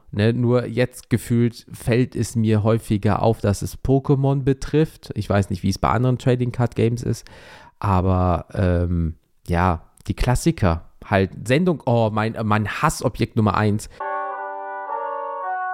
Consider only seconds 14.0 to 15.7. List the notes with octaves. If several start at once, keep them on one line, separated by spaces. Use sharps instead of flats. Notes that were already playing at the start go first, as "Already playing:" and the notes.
Already playing: D4 G4 C#5
D4 G4 B4
D4 A#4 C#5
F#4